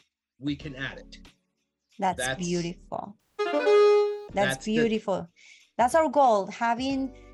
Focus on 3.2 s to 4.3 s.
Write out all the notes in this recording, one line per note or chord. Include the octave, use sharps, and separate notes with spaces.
G#4
F4
D4
B4
G#4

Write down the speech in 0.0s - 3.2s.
we can add it. That's, that's beautiful.